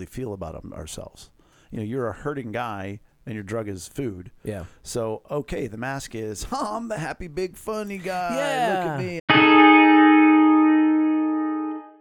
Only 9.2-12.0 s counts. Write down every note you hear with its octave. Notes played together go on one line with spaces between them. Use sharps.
D#4 G#4 A4